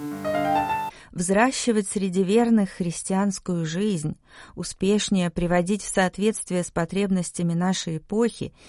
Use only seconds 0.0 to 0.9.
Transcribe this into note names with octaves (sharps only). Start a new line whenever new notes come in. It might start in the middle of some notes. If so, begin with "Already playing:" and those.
Already playing: D3
G2
D#5
D3 F5
G5
C2 A5
A5